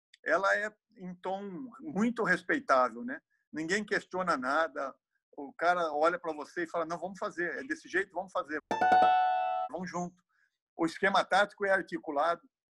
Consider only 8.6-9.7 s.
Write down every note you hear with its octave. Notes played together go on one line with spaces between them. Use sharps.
A5
F#5
F#5
E5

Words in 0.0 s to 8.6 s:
ela é em tom muito respeitável, né? Ninguém questiona nada. O cara olha para você e fala: "Não, vamos fazer, é desse jeito, vamos fazer,